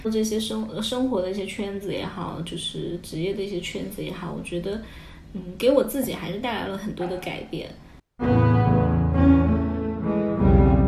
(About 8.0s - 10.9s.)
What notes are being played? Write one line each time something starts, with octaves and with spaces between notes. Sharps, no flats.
E2 A2 C#3 B3
A1 E2 C#3
E2 C#4
A3
E3 G#3
B1 E2 C#3 G3 C4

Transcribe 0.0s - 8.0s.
这些生生活的一些圈子也好，就是职业的一些圈子也好，我觉得，嗯，给我自己还是带来了很多的改变。